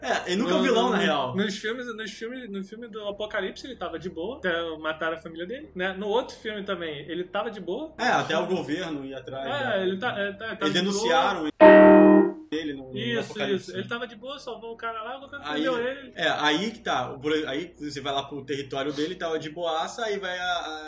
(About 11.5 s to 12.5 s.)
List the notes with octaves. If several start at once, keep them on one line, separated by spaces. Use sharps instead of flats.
G3 D#4 F4 D#5